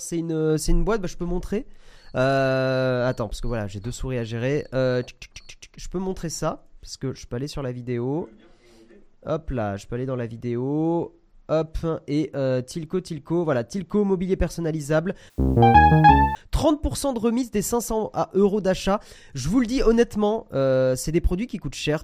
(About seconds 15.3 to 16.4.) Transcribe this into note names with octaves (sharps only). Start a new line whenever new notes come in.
C2
A#2
G5
D#2 G#5
D#3
G#5
C#2 A5